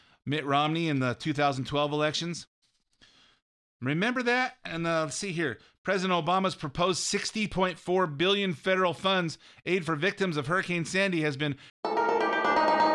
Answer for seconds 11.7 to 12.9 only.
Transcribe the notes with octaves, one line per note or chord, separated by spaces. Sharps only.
A4
A#4
A4
G4
G4
D4
D#4
D#4
D#4